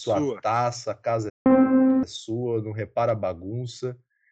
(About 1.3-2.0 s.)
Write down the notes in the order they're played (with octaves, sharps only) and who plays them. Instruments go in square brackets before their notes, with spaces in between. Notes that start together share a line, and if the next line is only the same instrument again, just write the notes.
[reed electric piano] C4